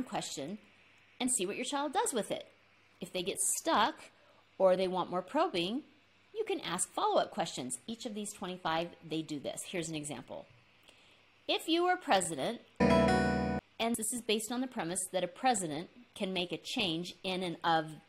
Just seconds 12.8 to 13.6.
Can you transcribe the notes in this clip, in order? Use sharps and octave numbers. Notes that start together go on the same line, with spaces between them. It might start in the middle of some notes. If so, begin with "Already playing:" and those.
Already playing: D#2 C#3 E3 G3 B3
E4
F#4